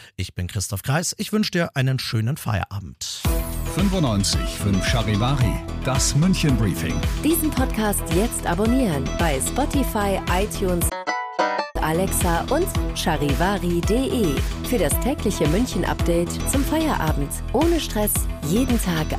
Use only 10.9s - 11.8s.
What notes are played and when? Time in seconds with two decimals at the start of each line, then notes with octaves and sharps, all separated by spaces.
10.92 F#3
11.07 A4 B4 F#5 B5
11.39 G3 D4 D#4 B4 F#5
11.58 D5 A5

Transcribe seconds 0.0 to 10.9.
Ich bin Christoph Kreis, ich wünsche dir einen schönen Feierabend. 95 5 Charivari, das München Briefing. Diesen Podcast jetzt abonnieren bei Spotify, iTunes,